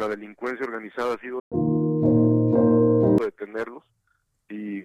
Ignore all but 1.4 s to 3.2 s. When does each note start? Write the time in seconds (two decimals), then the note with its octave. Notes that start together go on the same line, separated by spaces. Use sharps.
1.52 D#3 A#3 F4 A#4
2.02 A#2 A#3 D#4 C5
2.51 A#2 A#3 D#4 C5
3.02 G3 D#4